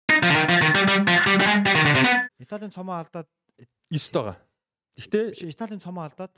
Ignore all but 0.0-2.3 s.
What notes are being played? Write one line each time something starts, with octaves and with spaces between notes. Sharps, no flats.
D#4
F3
D3
D#3
F3
D#3
G3
G3
F3
G3
G3
G#3
G3
D#3
D3
C3
B3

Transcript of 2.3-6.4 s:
Италийн цомоо алдаад 9 байгаа. Гэхдээ Италийн цомоо алдаад.